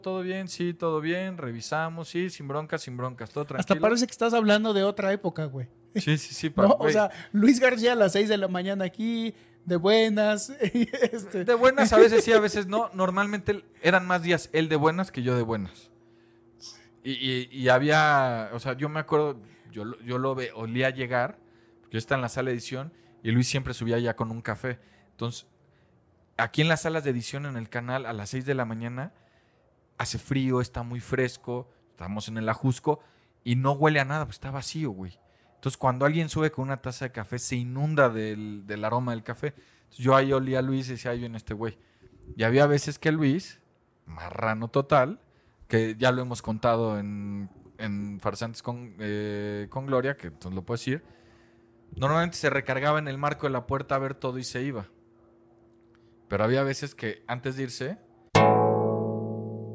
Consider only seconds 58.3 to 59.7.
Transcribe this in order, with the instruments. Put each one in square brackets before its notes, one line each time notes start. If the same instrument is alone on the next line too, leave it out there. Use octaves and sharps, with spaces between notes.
[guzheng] A2 E3 F#3 G#3 A3